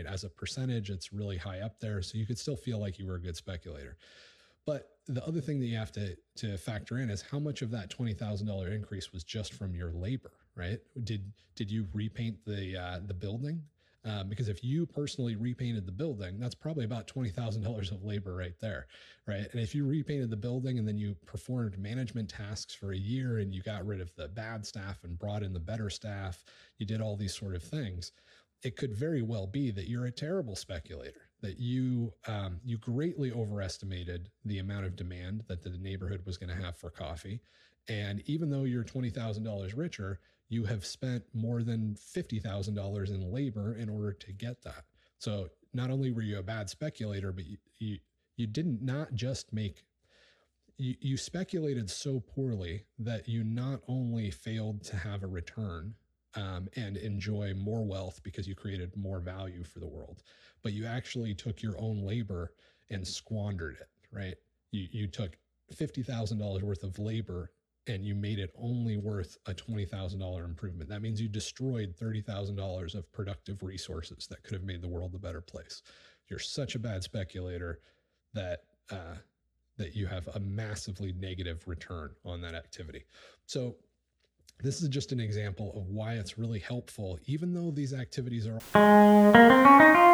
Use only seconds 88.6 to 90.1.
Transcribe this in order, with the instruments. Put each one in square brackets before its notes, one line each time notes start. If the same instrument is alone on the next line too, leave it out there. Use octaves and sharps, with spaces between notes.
[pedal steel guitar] G#3
A#3
C4
C#4
D#4
F4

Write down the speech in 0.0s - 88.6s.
As a percentage, it's really high up there. So you could still feel like you were a good speculator. But the other thing that you have to to factor in is how much of that twenty thousand dollar increase was just from your labor, right? Did did you repaint the uh, the building? Um, because if you personally repainted the building, that's probably about $20,000 of labor right there. Right. And if you repainted the building and then you performed management tasks for a year and you got rid of the bad staff and brought in the better staff, you did all these sort of things. It could very well be that you're a terrible speculator, that you um, you greatly overestimated the amount of demand that the neighborhood was going to have for coffee, and even though you're $20,000 richer, you have spent more than $50,000 in labor in order to get that. So not only were you a bad speculator, but you, you, you didn't not just make you, you speculated so poorly that you not only failed to have a return um, and enjoy more wealth because you created more value for the world, but you actually took your own labor and squandered it, right? You, you took $50,000 worth of labor and you made it only worth a $20,000 improvement. That means you destroyed $30,000 of productive resources that could have made the world a better place. You're such a bad speculator that uh, that you have a massively negative return on that activity. So this is just an example of why it's really helpful, even though these activities are